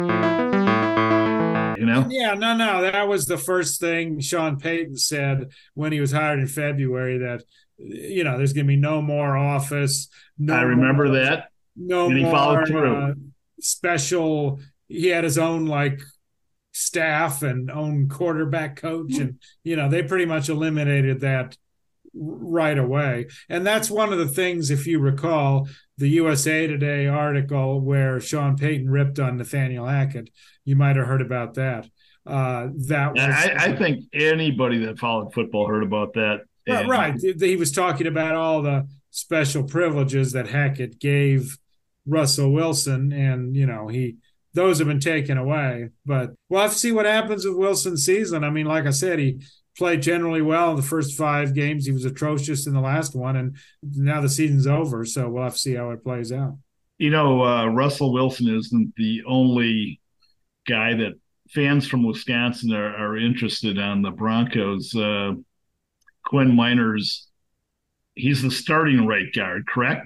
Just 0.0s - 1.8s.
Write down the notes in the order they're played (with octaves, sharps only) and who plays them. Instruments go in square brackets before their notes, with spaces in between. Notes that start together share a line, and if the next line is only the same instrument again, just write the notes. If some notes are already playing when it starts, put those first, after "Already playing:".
Already playing: [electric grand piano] F3
A2
E4
B3
G3
A2
E4
A2
E4
A3
E3
A2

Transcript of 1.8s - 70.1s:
You know. Yeah, no, no. That was the first thing Sean Payton said when he was hired in February. That you know, there's going to be no more office. No I remember more, that. No and he more, followed through. Uh, special. He had his own like staff and own quarterback coach and you know they pretty much eliminated that right away. And that's one of the things if you recall the usa today article where sean payton ripped on nathaniel hackett. You might have heard about that. Uh, that was I, I, think anybody that followed football heard about that. And, right. He was talking about all the special privileges that hackett gave russell wilson and you know he those have been taken away. But we'll have to see what happens with Wilson's season. I mean, like I said, he played generally well in the first five games. He was atrocious in the last one, and now the season's over. So we'll have to see how it plays out. You know, uh, Russell Wilson isn't the only guy that fans from Wisconsin are, are interested on the Broncos. Uh, Quinn Meinerz he's the starting right guard, correct?